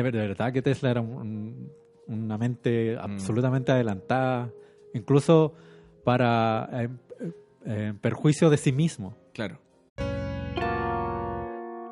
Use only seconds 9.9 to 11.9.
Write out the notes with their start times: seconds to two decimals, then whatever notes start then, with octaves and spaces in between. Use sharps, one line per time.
9.98 C2 F2 A2 C#4 B4 C#5
10.57 A#3 F4 F#4 A5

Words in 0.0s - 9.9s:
ver- de verdad que Tesla era un- un- una mente absolutamente adelantada, incluso para eh, en perjuicio de sí mismo, Claro.